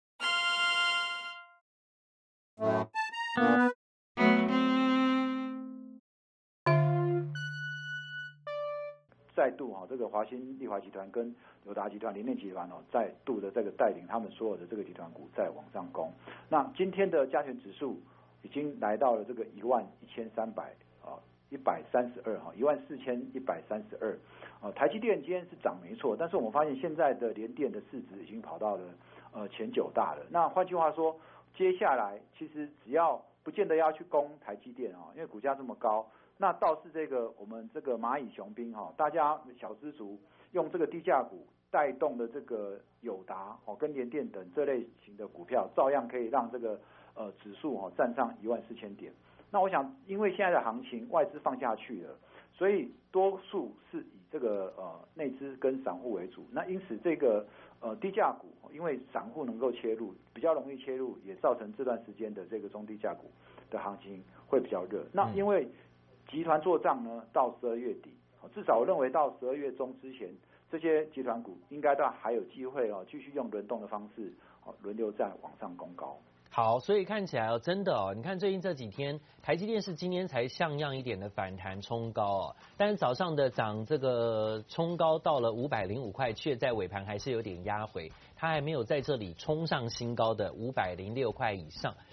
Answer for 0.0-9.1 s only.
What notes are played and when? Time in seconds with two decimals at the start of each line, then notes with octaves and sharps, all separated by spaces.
0.20 F5 C6 F6
2.60 F#2 A2 A3
2.95 A5
3.12 A#5
3.37 A#2 D3 A#3 B3
3.58 B4
4.17 F#3 A3 B3
4.49 C4
6.66 D3 F4 E5
7.35 F#6
8.47 D5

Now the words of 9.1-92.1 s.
再度哈、哦，这个华新丽华集团跟友达集团、联电集团哦，再度的这个带领他们所有的这个集团股在往上攻，那今天的加权指数已经来到了这个一万一千三百。一百三十二哈，一万四千一百三十二，呃，台积电今天是涨没错，但是我们发现现在的联电的市值已经跑到了呃前九大了。那换句话说，接下来其实只要不见得要去攻台积电啊，因为股价这么高，那倒是这个我们这个蚂蚁雄兵哈，大家小资族用这个低价股带动的这个友达哦跟联电等这类型的股票，照样可以让这个呃指数哦站上一万四千点。那我想，因为现在的行情外资放下去了，所以多数是以这个呃内资跟散户为主。那因此这个呃低价股，因为散户能够切入，比较容易切入，也造成这段时间的这个中低价股的行情会比较热。那因为集团做账呢，到十二月底，至少我认为到十二月中之前，这些集团股应该都还有机会哦，继续用轮动的方式哦轮流在往上攻高。好，所以看起来哦，真的哦，你看最近这几天，台积电是今天才像样一点的反弹冲高哦，但是早上的涨这个冲高到了五百零五块，却在尾盘还是有点压回，它还没有在这里冲上新高的五百零六块以上。